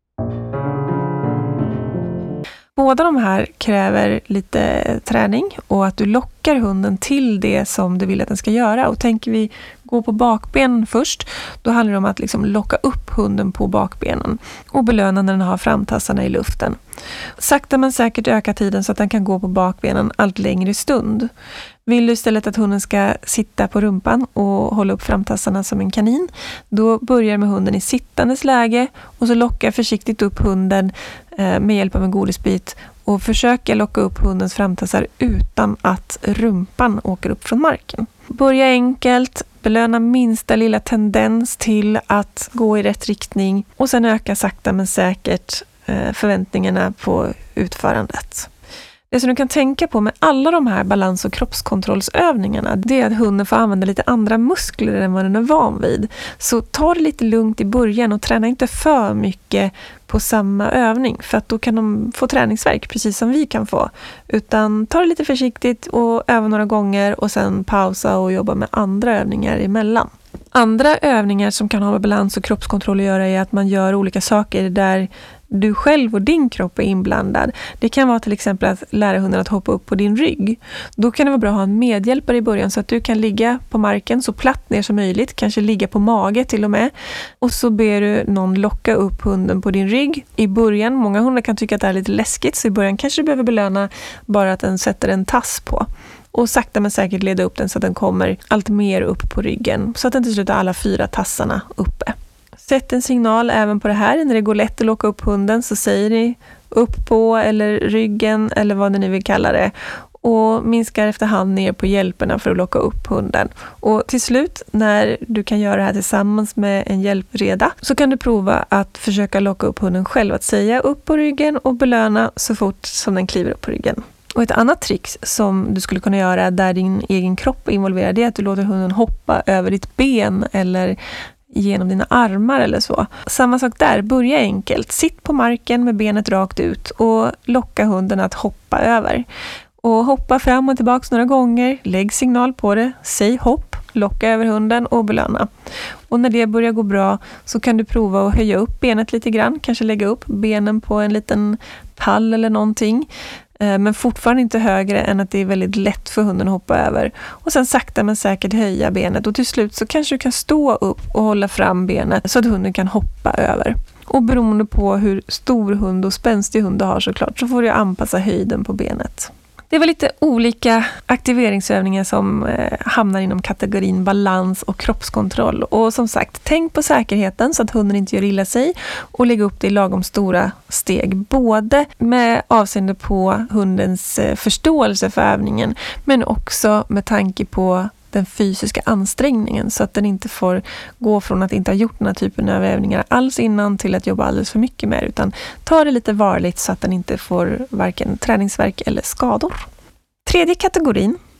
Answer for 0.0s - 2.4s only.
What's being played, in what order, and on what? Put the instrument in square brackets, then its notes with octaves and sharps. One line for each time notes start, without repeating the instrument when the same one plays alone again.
[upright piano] A#1
[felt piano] C#3 [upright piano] C#4
[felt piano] D3
C#3
[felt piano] C#3 [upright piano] F3
[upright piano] A#2 [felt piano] D3
[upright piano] F1 [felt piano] A3
[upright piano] F3
D3